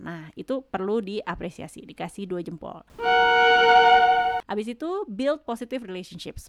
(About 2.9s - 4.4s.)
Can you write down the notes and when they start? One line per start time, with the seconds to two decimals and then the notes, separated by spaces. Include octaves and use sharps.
3.01 A#4 F#5